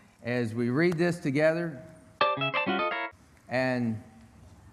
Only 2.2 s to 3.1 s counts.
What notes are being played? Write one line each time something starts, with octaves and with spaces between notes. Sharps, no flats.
G4 C5 D5 A5 D6
C#3 E5
C5 D5 D#5 A5
G3 C#4 F4 F#4
F4 A4 D#5
E4 A#4 C#5 F5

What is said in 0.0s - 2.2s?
as we read this together.